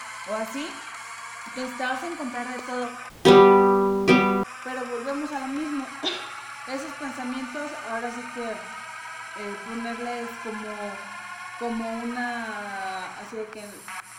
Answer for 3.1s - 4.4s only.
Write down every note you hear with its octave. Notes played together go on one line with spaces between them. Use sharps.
G3 B3 G4
G3 B3 G4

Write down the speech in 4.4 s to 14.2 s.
pero volvemos a lo mismo. Esos pensamientos ahora sí que eh, ponerles como, como una, así de que